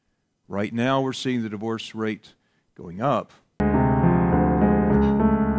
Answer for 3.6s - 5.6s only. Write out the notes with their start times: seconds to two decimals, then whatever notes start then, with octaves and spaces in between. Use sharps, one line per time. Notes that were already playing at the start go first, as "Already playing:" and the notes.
Already playing: D2 G#3
3.74 C3
4.03 F3
4.32 D2
4.61 G#3
4.90 C#2
5.20 A3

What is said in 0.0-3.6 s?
Right now, we're seeing the divorce rate going up